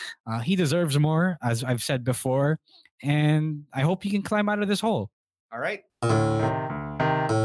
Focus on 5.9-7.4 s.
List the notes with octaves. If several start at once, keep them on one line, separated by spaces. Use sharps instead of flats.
A#2
D2 A2
C3 D#3
D2
C3 D#3
A2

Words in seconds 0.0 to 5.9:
Uh, he deserves more, as I've said before. And I hope he can climb out of this hole. All right.